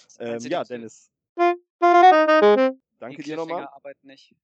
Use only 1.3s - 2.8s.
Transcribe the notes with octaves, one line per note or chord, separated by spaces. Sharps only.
F4
F4
F4
F#4
D#4
D#4
G#3
C4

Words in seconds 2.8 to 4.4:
danke dir nochmal. arbeiten nicht.